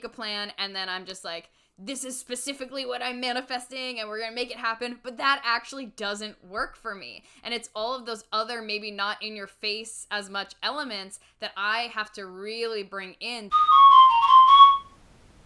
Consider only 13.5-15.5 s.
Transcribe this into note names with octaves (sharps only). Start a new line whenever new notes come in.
D#6
C#6
C6
A#5
C#6
C6
C#6